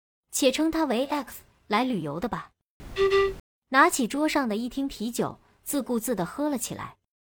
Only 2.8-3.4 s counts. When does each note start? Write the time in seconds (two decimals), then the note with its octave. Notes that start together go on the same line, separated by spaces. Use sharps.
2.97 G4
3.10 G4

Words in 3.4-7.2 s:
拿起桌上的一听啤酒，自顾自地喝了起来。